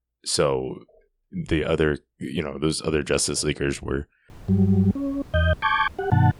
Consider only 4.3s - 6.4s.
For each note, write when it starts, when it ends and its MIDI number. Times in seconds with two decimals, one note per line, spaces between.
4.48 4.91 43
4.48 4.91 54
4.48 4.91 55
4.95 5.22 61
5.34 5.53 40
5.34 5.53 75
5.34 5.53 91
5.62 5.87 81
5.62 5.87 85
5.62 5.87 86
5.62 5.87 91
5.62 5.87 92
5.99 6.10 67
5.99 6.10 78
6.12 6.31 43
6.12 6.31 47
6.12 6.31 51
6.12 6.31 78
6.12 6.31 81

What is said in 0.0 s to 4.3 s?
So the other, you know, those other Justice Leaguers were,